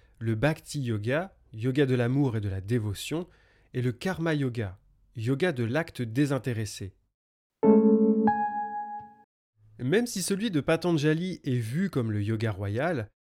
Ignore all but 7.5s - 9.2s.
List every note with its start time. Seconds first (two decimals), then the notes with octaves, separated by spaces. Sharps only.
7.63 G#3 A3 C#4 A4
8.27 G#5